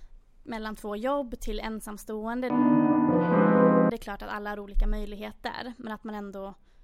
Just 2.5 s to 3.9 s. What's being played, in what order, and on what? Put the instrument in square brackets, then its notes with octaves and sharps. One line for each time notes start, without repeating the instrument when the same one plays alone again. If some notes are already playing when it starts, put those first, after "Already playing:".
Already playing: [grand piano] D#3 B3 D4
D#3
B3
D4
[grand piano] F3 [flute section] B4
[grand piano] G#3 C4 D#4 G4
F3